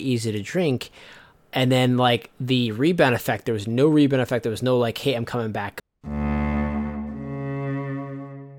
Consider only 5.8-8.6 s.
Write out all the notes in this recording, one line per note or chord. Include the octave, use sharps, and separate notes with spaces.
D2
C#3